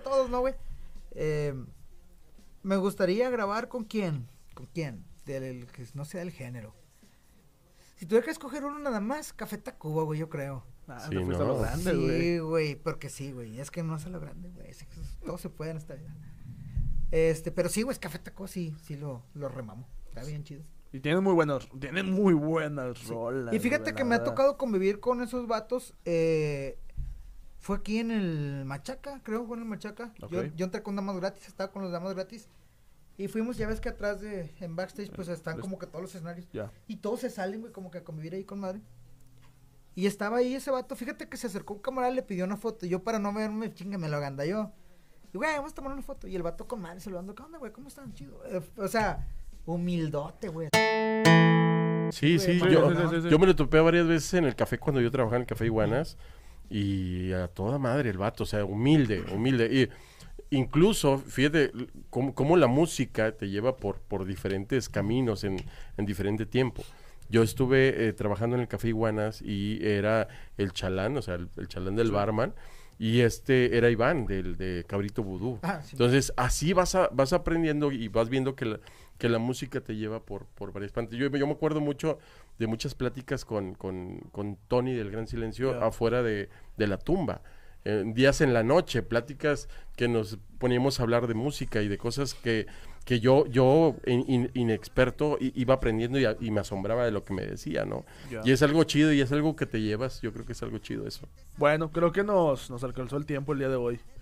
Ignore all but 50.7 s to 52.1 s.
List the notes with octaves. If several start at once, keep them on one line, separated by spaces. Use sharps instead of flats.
A3
E3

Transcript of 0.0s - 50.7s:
todos, ¿no, güey? Eh, me gustaría grabar con quién, con quién, del que no sea del género. Si tuviera que escoger uno nada más, Café Tacuba, güey, yo creo. Ah, Sí, te fuiste a no. lo grande, güey. Sí, güey, porque sí, güey. Es que no es a lo grande, güey. es que Todo se puede en esta vida. Este, pero sí, güey, es Café Tacuba, sí, sí lo, lo remamo. Está bien chido. Y tienen muy buenas, tienen muy buenas rolas. Y fíjate que me ha tocado convivir con esos vatos. Eh, fue aquí en el Machaca, creo, fue en el Machaca. Yo, Ok. yo entré con damas gratis, estaba con los damas gratis. Y fuimos, ya ves que atrás de, en backstage, pues están Les- como que todos los escenarios. Ya. Y todos se salen, güey, como que a convivir ahí con madre. Y estaba ahí ese vato, fíjate que se acercó un camarada y le pidió una foto. Y yo para no verme, chingue, me lo aganda yo. Y güey, vamos a tomar una foto. Y el vato con madre saludando, ¿qué onda, güey? ¿Cómo están? Chido. Eh, o sea, humildote, güey.